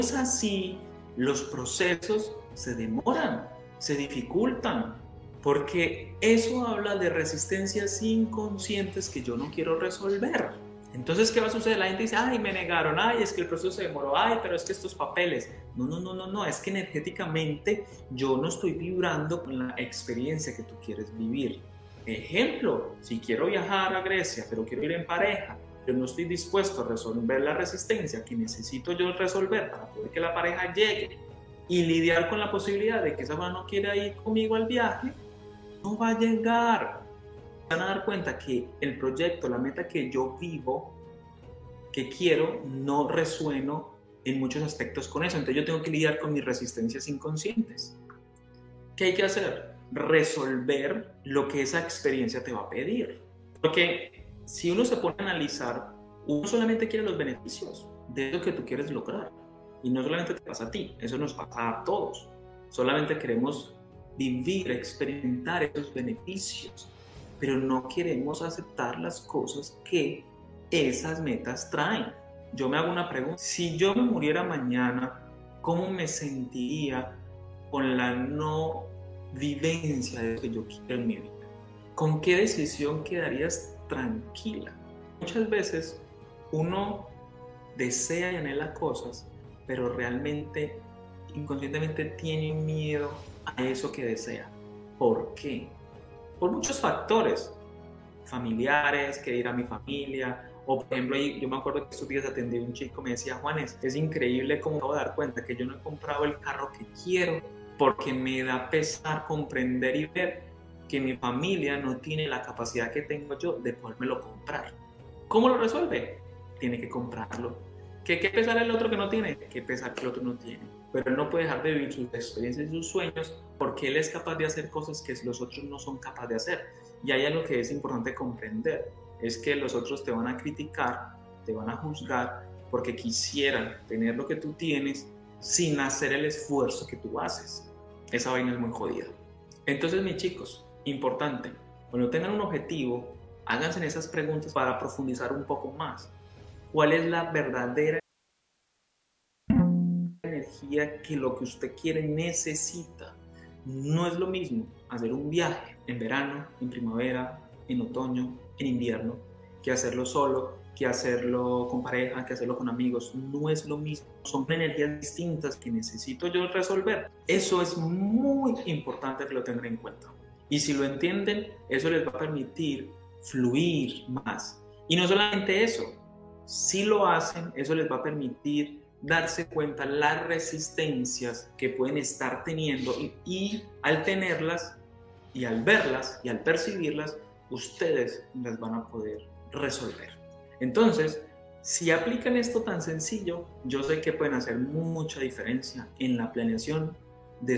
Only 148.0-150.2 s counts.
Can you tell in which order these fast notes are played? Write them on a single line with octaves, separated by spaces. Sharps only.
A3 C4 A#3 F3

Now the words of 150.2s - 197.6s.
energía que lo que usted quiere necesita. No es lo mismo hacer un viaje en verano, en primavera, en otoño, en invierno, que hacerlo solo, que hacerlo con pareja, que hacerlo con amigos. No es lo mismo. Son energías distintas que necesito yo resolver. Eso es muy importante que lo tengan en cuenta. Y si lo entienden, eso les va a permitir fluir más. Y no solamente eso, si lo hacen, eso les va a permitir darse cuenta las resistencias que pueden estar teniendo y, al tenerlas y al verlas y al percibirlas, ustedes las van a poder resolver. Entonces, si aplican esto tan sencillo, yo sé que pueden hacer mucha diferencia en la planeación de